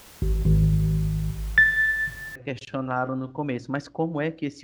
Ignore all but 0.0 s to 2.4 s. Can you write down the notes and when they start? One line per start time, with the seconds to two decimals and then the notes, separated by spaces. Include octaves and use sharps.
0.22 G#1
0.45 G#1
1.58 A6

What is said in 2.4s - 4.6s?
questionaram no começo, mas como é que esse